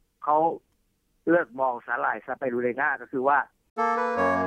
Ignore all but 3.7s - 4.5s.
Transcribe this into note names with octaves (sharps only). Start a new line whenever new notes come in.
A#3 A4
B4
F#2 C#5